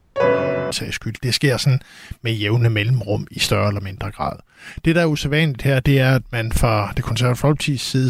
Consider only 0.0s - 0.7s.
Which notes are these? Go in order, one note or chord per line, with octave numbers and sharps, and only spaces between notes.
C#5
G1 F#2 C#3 B4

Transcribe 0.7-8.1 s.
sags skyld. Det sker sådan med jævne mellemrum i større eller mindre grad. Det, der er usædvanligt her, det er, at man fra det konservative folkepartis side,